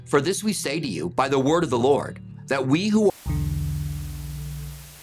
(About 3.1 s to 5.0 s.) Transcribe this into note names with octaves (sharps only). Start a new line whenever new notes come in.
B1 E2 D3